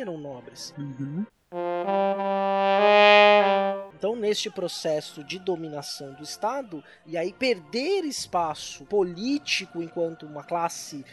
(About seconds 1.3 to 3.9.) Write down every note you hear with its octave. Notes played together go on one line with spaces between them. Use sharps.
F3
G3
G3
G#3
G3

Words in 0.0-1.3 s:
eram nobres. Uhum.